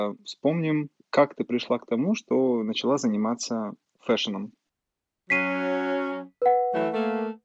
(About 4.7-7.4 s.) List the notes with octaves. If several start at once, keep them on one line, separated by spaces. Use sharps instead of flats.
F#3 C#4 B6 C7 D#7
B4 F#5
E3 F#3 A3
A3 A#3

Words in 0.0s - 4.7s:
вспомним, как ты пришла к тому, что начала заниматься фэшном.